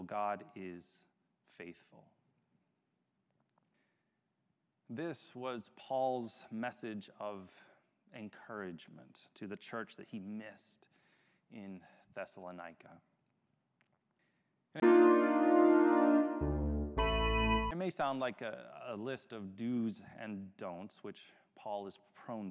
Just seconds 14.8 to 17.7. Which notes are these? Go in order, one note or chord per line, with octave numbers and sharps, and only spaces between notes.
A#3 D4 D#4 F4
D2
A1 A3 B5 D#7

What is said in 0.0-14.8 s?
God is faithful. This was Paul's message of encouragement to the church that he missed in Thessalonica. And